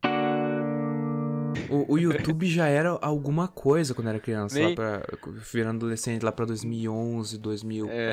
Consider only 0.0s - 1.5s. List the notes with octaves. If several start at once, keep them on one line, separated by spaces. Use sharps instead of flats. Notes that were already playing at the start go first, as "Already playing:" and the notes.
D3 A#3 D4 F#4 F#5